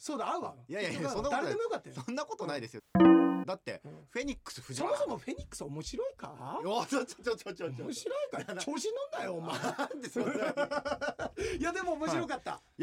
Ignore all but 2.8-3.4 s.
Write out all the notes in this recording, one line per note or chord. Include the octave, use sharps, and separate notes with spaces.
F#3 C#4 E4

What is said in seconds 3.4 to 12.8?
だって、フェニックスそもそもフェニックス面白いか？いやちょちょちょちょ面白いか？調子乗んだよお前。いやでも面白かった、い。